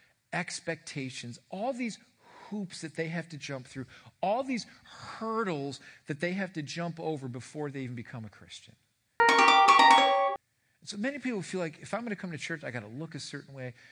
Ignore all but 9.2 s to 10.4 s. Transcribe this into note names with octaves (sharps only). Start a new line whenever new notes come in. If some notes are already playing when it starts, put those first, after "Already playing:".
Already playing: A#4
C#6
G4
D6
G4 C#6
A#5
C#6
C#5